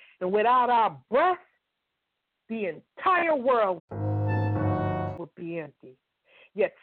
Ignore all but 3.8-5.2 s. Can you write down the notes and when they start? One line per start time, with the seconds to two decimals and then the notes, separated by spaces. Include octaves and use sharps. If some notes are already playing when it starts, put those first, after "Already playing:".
3.91 G#1 G#2
4.27 A1 B2 A5
4.55 G1 D2 F3 D#4 F#4